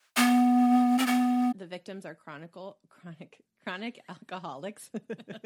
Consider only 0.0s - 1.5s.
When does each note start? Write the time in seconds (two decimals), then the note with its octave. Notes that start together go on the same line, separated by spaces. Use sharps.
0.17 B3
0.99 C4
1.06 B3